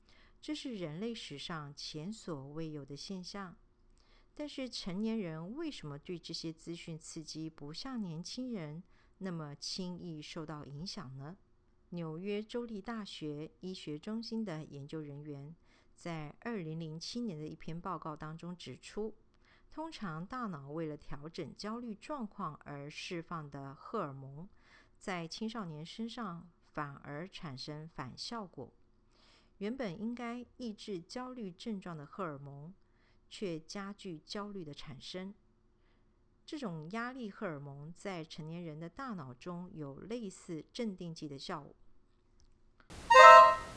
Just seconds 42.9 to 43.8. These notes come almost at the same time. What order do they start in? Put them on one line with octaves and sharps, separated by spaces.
A#5 C5 D#5 E5